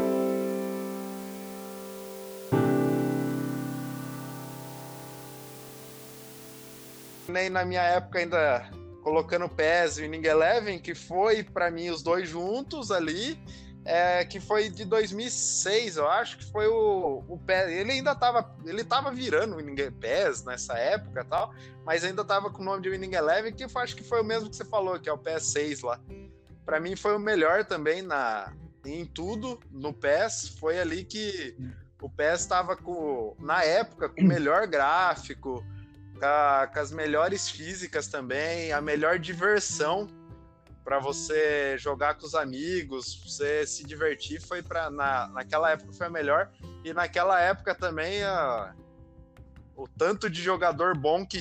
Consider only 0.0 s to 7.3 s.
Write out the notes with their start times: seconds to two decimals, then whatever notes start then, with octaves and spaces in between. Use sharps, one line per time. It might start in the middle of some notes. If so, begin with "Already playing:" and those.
Already playing: G3 C4 E4 A4
2.52 C3 E3 A3 D4 G4